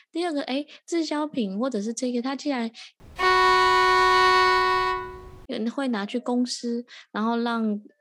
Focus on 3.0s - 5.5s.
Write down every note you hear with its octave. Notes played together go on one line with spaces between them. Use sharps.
F#4 B5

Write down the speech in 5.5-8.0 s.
会拿去公司，然后让